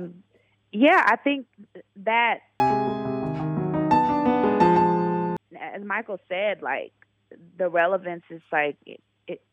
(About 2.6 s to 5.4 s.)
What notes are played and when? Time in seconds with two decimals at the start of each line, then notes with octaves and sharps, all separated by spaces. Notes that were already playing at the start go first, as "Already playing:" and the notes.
Already playing: C3 G#5
2.70 G#3
2.87 G#3
3.05 C3
3.22 D#3
3.40 D#3
3.57 F#3
3.74 D#4
3.91 B3 A5
4.09 D4
4.25 B3
4.43 G#3
4.60 F3 A5
4.76 F3 A5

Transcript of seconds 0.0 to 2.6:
Um, yeah, I think that,